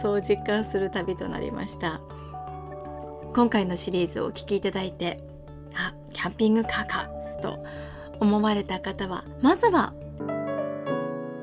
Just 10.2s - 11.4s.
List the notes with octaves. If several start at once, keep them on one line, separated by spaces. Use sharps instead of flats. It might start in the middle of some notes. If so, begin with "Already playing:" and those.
Already playing: G2 D3 A3
E5
C#5
D5
C#3 E3 B3 C#5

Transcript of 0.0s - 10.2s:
そう実感する旅となりました。今回のシリーズをお聴きいただいてあキャンピングカーかと思われた方はまずは